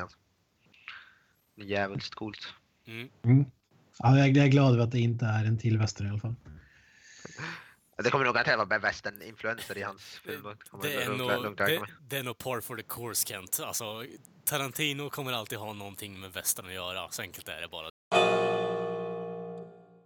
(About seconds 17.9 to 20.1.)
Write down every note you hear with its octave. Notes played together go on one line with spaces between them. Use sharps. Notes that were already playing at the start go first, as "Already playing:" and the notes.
A#1 A#2 F3 F#3 D#5 A5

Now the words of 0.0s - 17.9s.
Alltså. Jävligt coolt. Mm. Mm. Ja, jag är glad över att det inte är en till väster i alla fall. Det kommer nog att vara western-influenser i hans film. Det är, nog, lugnt räkna det, med. det är nog par for the course, Kent. Alltså, Tarantino kommer alltid ha någonting med västern att göra. Så enkelt är det bara.